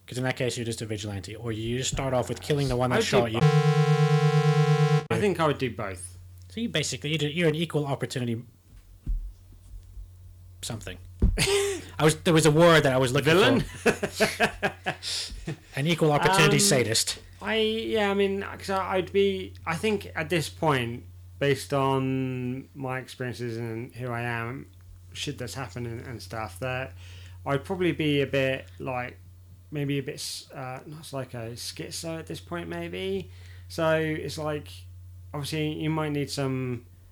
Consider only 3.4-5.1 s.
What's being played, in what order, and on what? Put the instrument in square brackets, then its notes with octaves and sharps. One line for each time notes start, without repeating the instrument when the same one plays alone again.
[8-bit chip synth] D3 D#3